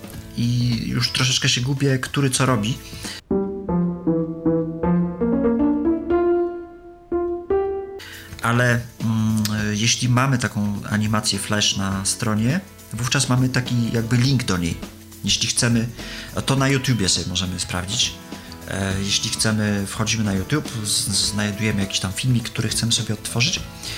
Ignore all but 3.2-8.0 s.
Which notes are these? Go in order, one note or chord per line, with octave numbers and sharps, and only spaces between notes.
G3
F3
E3
E3
F3
A#3
C#4
A#3
D4
E4
F4
F4
G4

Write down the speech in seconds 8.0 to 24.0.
ale mm, jeśli mamy taką animację flash na stronie, wówczas mamy taki jakby link do niej. Jeśli chcemy, to na YouTubie sobie możemy sprawdzić. E, jeśli chcemy, wchodzimy na YouTube, znajdujemy jakiś tam filmik, który chcemy sobie odtworzyć.